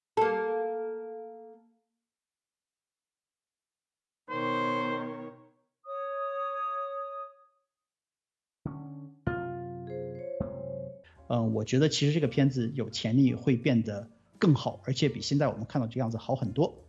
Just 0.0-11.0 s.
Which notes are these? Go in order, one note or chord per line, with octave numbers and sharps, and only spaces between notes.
A#3 A4
B2 D#3 C5 C#5
C#5 D#6
D3 C#4
F#2 C3 F4
G#4 C5
C5 C#5
F#2 C3 G#3